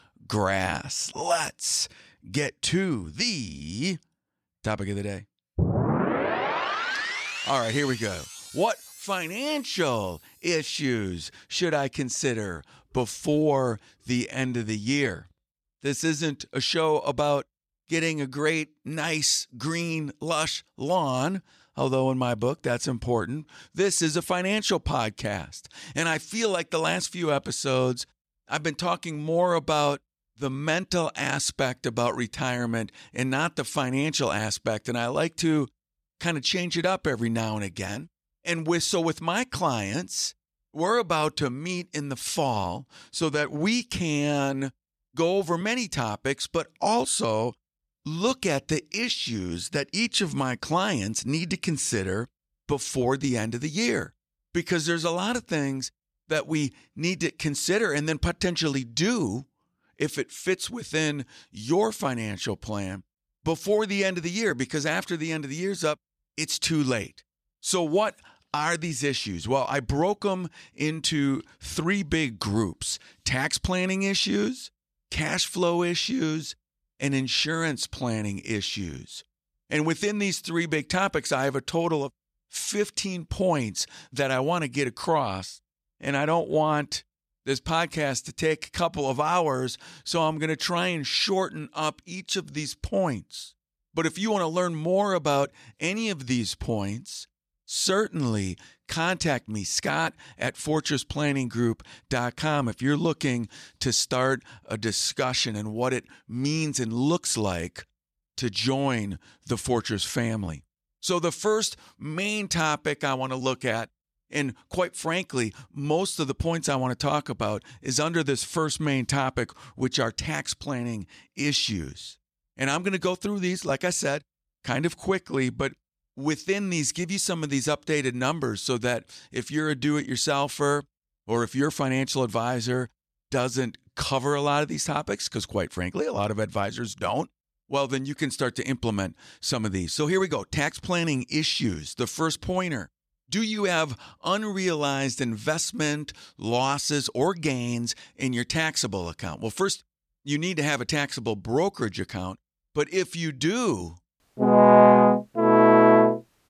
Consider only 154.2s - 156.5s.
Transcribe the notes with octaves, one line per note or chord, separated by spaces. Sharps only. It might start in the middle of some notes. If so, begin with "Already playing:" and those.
B2 G#3 B3
B2 A3 E4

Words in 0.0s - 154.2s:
grass. Let's get to the topic of the day. All right, here we go. What financial issues should I consider before the end of the year? This isn't a show about getting a great, nice, green, lush lawn, although in my book that's important. This is a financial podcast. And I feel like the last few episodes, I've been talking more about the mental aspect about retirement and not the financial aspect. And I like to kind of change it up every now and again. And with, so with my clients, we're about to meet in the fall so that we can go over many topics, but also look at the issues that each of my clients need to consider before the end of the year. Because there's a lot of things that we need to consider and then potentially do if it fits within your financial plan before the end of the year. Because after the end of the year's up, it's too late. So, what are these issues? Well, I broke them into three big groups tax planning issues, cash flow issues, and insurance planning issues. And within these three big topics, I have a total of 15 points that I want to get across. And I don't want this podcast to take a couple of hours. So I'm going to try and shorten up each of these points. But if you want to learn more about any of these points, certainly contact me, Scott at fortressplanninggroup.com. If you're looking to start a discussion and what it means and looks like to join the Fortress family. So the first main topic I want to look at And quite frankly, most of the points I want to talk about is under this first main topic, which are tax planning issues. And I'm going to go through these, like I said, kind of quickly, but within these, give you some of these updated numbers so that if you're a do it yourselfer or if your financial advisor doesn't cover a lot of these topics, because quite frankly, a lot of advisors don't, well, then you can start to implement some of these. So here we go. Tax planning issues. The first pointer. Do you have unrealized investment losses or gains in your taxable account? Well, first, you need to have a taxable brokerage account. But if you do